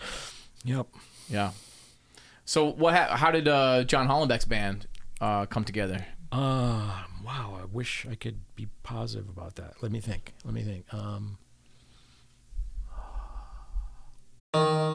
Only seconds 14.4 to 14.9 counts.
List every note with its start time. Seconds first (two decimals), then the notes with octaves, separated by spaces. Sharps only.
14.54 D#3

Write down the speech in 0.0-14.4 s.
Yep. Yeah. So what? Ha- how did uh, John Hollenbeck's band uh, come together? Uh, wow. I wish I could be positive about that. Let me think. Let me think. Um,